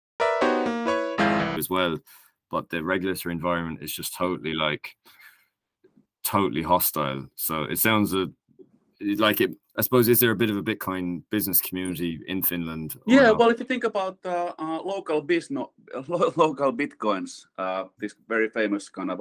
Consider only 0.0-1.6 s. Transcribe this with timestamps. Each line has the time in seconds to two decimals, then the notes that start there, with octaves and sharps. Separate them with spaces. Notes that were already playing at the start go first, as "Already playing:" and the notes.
0.20 A#4 B4 D5 E5
0.41 B3 D#4 F#4 G4 C5 C#5
0.66 A#3
0.86 E4 B4 C#5 C#6
1.18 G#1 F2 G#3 E4 F5 G6
1.39 C2 E3